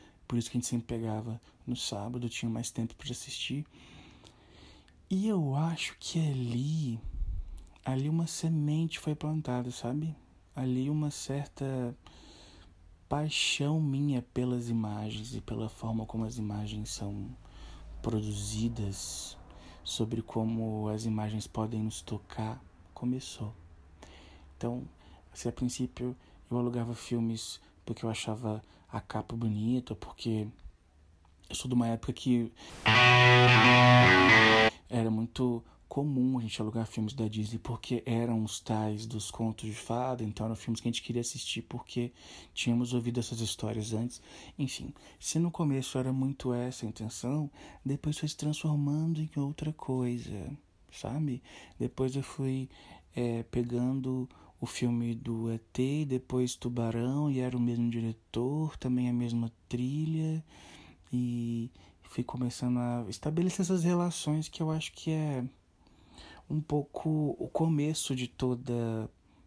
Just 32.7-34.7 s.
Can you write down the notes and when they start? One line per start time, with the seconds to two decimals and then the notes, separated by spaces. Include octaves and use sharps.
32.88 A2
32.95 B2
33.48 B2
33.56 A2
33.64 B2
34.01 F#2
34.28 A2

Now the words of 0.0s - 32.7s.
por isso que a gente sempre pegava no sábado, tinha mais tempo para assistir. E eu acho que ali, ali uma semente foi plantada, sabe? Ali uma certa paixão minha pelas imagens e pela forma como as imagens são produzidas, sobre como as imagens podem nos tocar, começou. Então, se a princípio eu alugava filmes porque eu achava a capa bonita, porque eu sou de uma época que